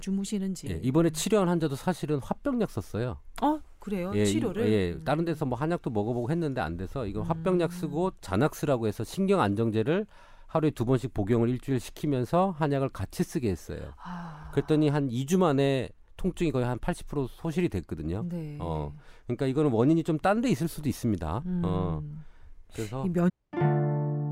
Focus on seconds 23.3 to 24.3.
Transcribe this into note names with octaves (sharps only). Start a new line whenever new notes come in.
D3 A3 D4 F4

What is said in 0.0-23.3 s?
주무시는지. 예, 이번에 치료한 환자도 사실은 화병약 썼어요. 어, 그래요? 예, 이- 치료를? 예, 음. 다른 데서 뭐 한약도 먹어보고 했는데 안 돼서 이건 음. 화병약 쓰고 자낙스라고 해서 신경 안정제를 하루에 두 번씩 복용을 일주일 시키면서 한약을 같이 쓰게 했어요. 아, 그랬더니 한 2주 만에 통증이 거의 한80% 소실이 됐거든요. 네. 어, 그러니까 이거는 원인이 좀딴데 있을 수도 있습니다. 음. 어, 그래서 몇